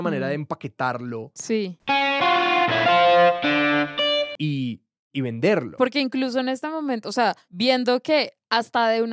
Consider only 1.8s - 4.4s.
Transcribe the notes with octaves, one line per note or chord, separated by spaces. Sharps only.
C#4
F4 F#4
A#2 E4
C5 F5
D3
D5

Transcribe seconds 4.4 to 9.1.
y, y venderlo. Porque incluso en este momento, o sea, viendo que hasta de un